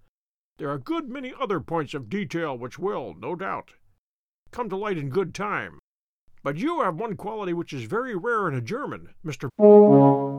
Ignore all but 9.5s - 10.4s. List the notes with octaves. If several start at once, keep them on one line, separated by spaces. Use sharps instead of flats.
G#3
C#3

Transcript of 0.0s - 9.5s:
There are a good many other points of detail which will, no doubt, come to light in good time. But you have one quality which is very rare in a German, Mr.